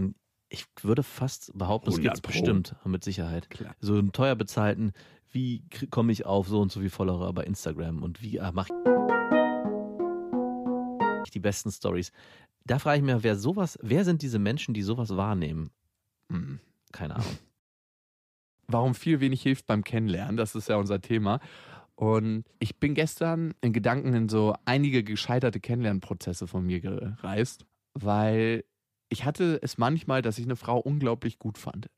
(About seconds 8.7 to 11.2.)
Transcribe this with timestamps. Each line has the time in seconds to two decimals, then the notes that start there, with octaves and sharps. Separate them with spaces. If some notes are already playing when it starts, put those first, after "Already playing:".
Already playing: F4
8.86 B3 B4
8.97 G#3
9.09 A#4
9.31 B3 D#4 D#5
9.65 G#3
9.99 F4
10.33 B3
10.66 B3
11.00 G#3 A#4 A#5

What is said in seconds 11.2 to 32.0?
ich die besten Stories? Da frage ich mich, wer sowas, wer sind diese Menschen, die sowas wahrnehmen? Hm. Keine Ahnung. Warum viel wenig hilft beim Kennenlernen, das ist ja unser Thema. Und ich bin gestern in Gedanken in so einige gescheiterte Kennenlernprozesse von mir gereist. weil ich hatte es manchmal, dass ich eine Frau unglaublich gut fand.